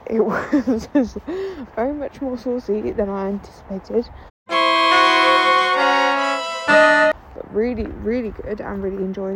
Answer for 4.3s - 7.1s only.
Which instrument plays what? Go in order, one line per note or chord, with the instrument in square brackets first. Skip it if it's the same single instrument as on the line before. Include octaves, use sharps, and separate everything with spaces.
[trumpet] E4 [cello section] C5 [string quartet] C6 C#6 D#6
[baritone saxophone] F#4
[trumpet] C#4 [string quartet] F#5 A#5
[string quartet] E5 B5
[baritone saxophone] D4 [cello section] D#5 [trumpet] A5